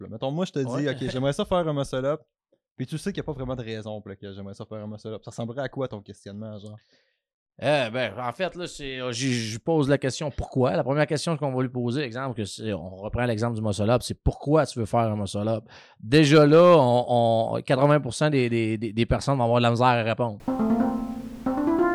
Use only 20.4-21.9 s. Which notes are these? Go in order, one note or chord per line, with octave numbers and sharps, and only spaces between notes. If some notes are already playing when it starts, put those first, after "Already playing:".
C4
A3
A#3
C4
C4
D4
E4
F4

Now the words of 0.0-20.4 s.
Là. Mettons, moi je te dis, ok, j'aimerais ça faire un muscle up. Puis tu sais qu'il n'y a pas vraiment de raison pour laquelle j'aimerais ça faire un muscle up. Ça ressemblerait à quoi ton questionnement, genre? Euh, ben, en fait, là, c'est, euh, je pose la question pourquoi? La première question qu'on va lui poser, exemple, que c'est, on reprend l'exemple du muscle up, c'est pourquoi tu veux faire un muscle up? Déjà là, on, on 80% des, des, des, personnes vont avoir de la misère à répondre.